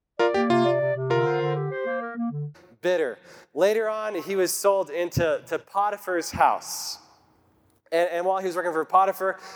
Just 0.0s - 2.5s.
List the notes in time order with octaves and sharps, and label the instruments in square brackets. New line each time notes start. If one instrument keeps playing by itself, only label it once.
[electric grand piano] F4 A#4 [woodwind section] D5
[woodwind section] A#3 [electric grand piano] G4
[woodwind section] C3 [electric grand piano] F4
[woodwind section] D5
C3
C3
[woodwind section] D3 [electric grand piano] F4 A#4
[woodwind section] C5
D3
G4
C5
A#3
A#4
A#3
D3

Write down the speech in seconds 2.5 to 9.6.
bitter. Later on, he was sold into to Potiphar's house. And, and while he was working for Potiphar,